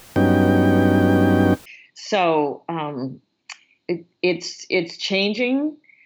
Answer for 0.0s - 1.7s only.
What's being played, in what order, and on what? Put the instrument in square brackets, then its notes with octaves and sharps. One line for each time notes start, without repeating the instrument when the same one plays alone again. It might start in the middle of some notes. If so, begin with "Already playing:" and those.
[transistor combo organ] G2 F#3 B3 C#4 D#4 G5